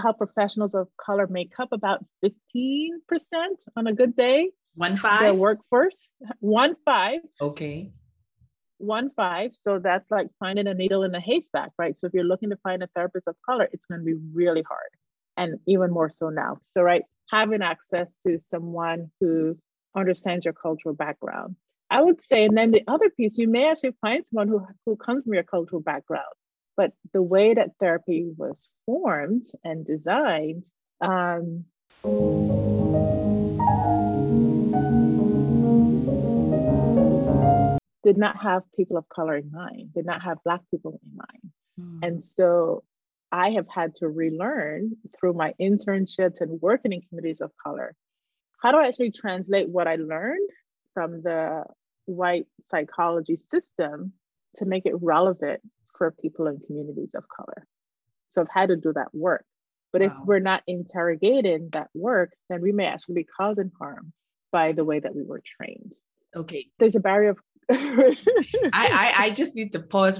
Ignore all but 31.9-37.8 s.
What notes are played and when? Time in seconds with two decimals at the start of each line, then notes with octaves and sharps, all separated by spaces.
32.04 G#3 C5
32.19 D#3
32.34 G#2
32.49 G#1 C#5
32.64 G#3
32.79 D#3
32.94 G#2 D#5
33.09 G#1
33.24 G#3
33.39 D#3
33.54 G#2
33.59 A#5
33.67 G#1 G#5
33.76 F#5
33.83 D#4 F5
33.99 G#3
34.14 C#3
34.29 D#2
34.43 D#4
34.58 G#3
34.73 C#3 F#5
34.88 D#2
35.02 D#4
35.18 G#3
35.32 C#3
35.48 D#2
35.62 A#3
35.78 D#3
35.92 C3
36.07 C#2 C#5
36.23 A#3
36.37 D#3
36.52 C3 D#5
36.67 C#2
36.82 A#3
36.97 D#3 C#5
37.11 C3
37.27 C#2
37.42 G#1 F5
37.56 C#3